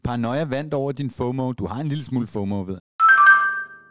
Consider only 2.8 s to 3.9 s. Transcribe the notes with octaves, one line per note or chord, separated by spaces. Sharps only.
E6
G6
D6
G6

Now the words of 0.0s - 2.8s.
paranoia vandt over din FOMO. Du har en lille smule FOMO, ved